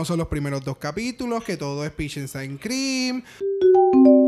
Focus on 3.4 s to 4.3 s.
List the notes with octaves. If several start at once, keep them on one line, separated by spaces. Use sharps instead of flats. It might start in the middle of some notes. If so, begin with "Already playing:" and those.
G4
F#4
G5
C4
D5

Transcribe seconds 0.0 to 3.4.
son los primeros dos capítulos, que todo es Peach and Cream,